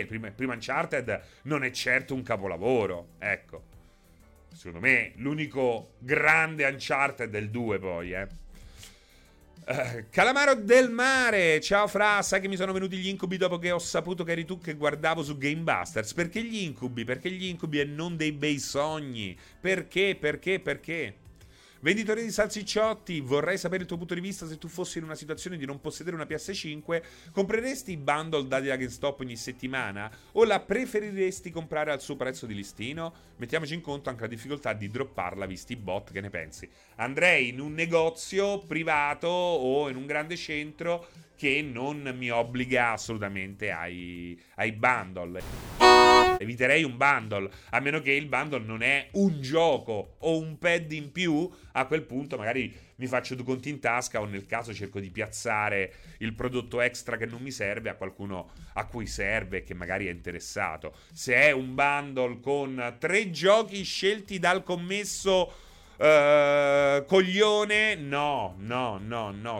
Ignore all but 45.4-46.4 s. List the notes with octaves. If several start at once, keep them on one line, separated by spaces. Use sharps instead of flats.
B3 D#4 F#4